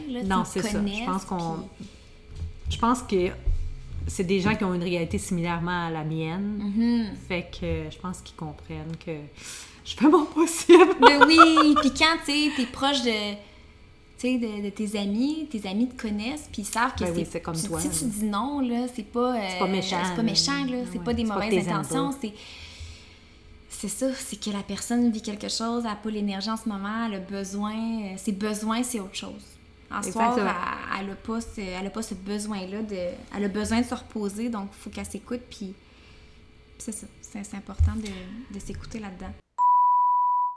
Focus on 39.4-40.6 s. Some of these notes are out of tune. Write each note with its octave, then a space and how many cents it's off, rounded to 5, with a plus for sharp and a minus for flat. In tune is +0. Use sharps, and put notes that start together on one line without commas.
B5 +0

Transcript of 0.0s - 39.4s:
Là, Non, c'est ça. Je pense qu'on. puis- Je pense que c'est des gens qui ont une réalité similairement à la mienne. Mhm. Fait que je pense qu'ils comprennent que je fais mon possible. Mais oui, puis quand tu sais, t'es proche de, tu sais, de, de tes amis, tes amis te connaissent, puis ils savent que Ben c'est c'est comme tu- toi, Si tu dis non, là, c'est pas, euh, pas méchant, C'est pas méchant, là. C'est ouais. pas des C'est pas que mauvaises intentions. C'est. C'est ça, c'est que la personne vit quelque chose, elle n'a pas l'énergie en ce moment, elle a besoin. euh, Ses besoins, c'est autre chose. En Exactement. elle, elle a pas ce, elle a pas ce besoin-là de. Elle a besoin de se reposer, donc il faut qu'elle s'écoute, puis c'est ça. C'est important de, de s'écouter là-dedans.